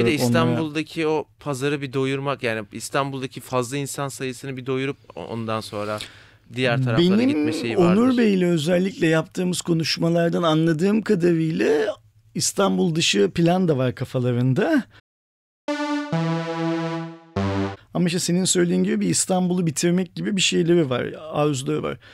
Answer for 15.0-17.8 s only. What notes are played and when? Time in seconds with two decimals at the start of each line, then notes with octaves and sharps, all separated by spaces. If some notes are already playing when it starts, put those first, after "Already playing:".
15.68 D4
16.12 E3
17.36 G2